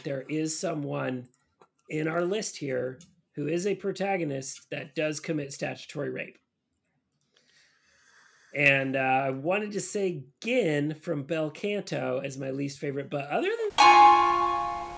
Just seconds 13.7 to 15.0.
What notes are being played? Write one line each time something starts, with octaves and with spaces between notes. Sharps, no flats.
F4 G#5 C#6